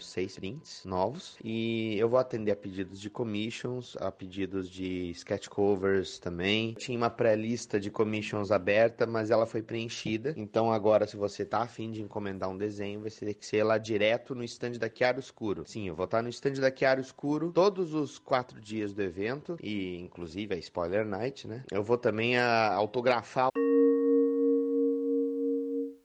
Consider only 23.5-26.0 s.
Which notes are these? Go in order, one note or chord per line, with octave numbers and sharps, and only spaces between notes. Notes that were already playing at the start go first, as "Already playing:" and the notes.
C#4 A#4